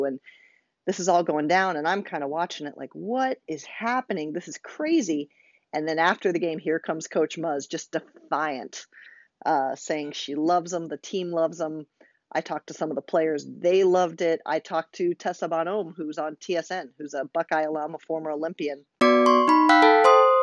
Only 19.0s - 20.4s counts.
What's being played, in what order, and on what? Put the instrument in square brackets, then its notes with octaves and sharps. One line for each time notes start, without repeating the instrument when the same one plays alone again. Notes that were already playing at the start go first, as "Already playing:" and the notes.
[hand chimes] B3 F#4 D5 D6 C#7
C6 C#6
D#4 B5
F5 G5 E6 F#6 B6
A4 G5 A5
C5 C6 D#6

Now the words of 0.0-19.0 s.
And this is all going down. And I'm kind of watching it like, what is happening? This is crazy. And then after the game, here comes Coach Muzz, just defiant, uh, saying she loves them, the team loves them. I talked to some of the players, they loved it. I talked to Tessa Bonhomme, who's on TSN, who's a Buckeye alum, a former Olympian.